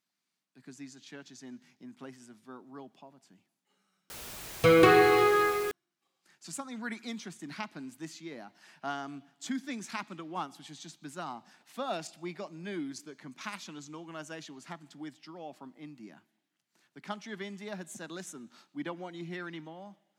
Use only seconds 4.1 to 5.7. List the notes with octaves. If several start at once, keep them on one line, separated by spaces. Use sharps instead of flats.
E3
F#4 G#4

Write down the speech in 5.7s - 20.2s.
So, something really interesting happens this year. Um, two things happened at once, which was just bizarre. First, we got news that Compassion as an organization was having to withdraw from India. The country of India had said, Listen, we don't want you here anymore.